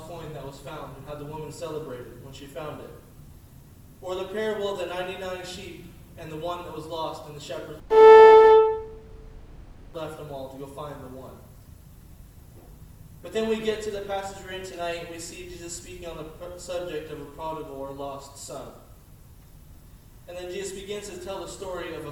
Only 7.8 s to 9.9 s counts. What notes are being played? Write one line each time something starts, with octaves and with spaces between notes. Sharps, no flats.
A4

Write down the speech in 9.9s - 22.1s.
left them all to go find the one. But then we get to the passage we're in tonight, and we see Jesus speaking on the subject of a prodigal or lost son. And then Jesus begins to tell the story of a